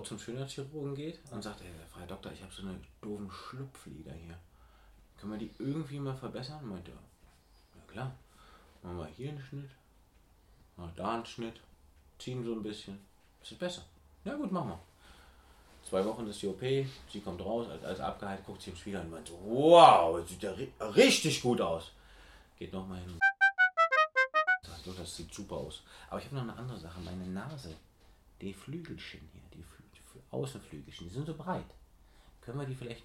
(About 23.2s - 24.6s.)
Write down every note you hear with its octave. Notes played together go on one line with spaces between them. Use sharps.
G5
G5
F#5
E5
C5
D#5
C5
D#5
F#5